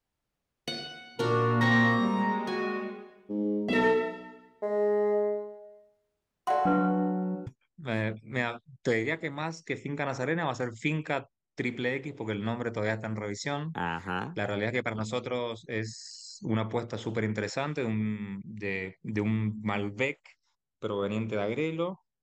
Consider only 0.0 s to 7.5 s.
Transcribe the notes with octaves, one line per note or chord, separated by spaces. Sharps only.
F#5
A#2 D4 F#4 A#4
A#3 C4 A#5 C#6
G3 G#3
F#4 G#5
G#2
B1 A4 E5
G#3
F#4 A4 D5 F5 C6
F#3 D4 B4 C#6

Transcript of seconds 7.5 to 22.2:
Eh, mira, te diría que más que Finca Nazarena va a ser Finca Triple X porque el nombre todavía está en revisión. Ajá. La realidad es que para nosotros es una apuesta súper interesante de un, de, de un Malbec proveniente de Agrelo